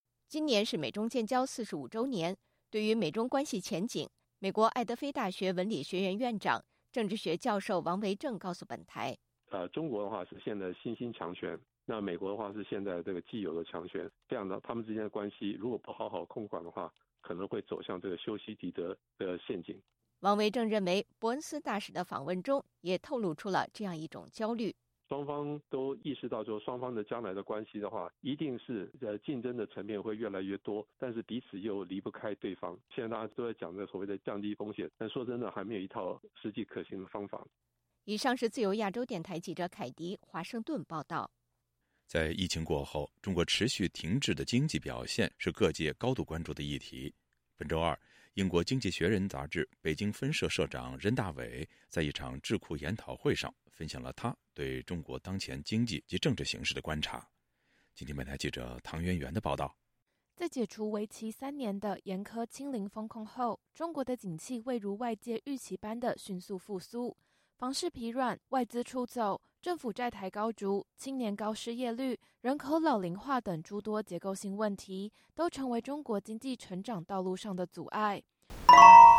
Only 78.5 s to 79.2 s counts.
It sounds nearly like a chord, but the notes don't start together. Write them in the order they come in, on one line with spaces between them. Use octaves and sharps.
B5 F5 C#6 A#5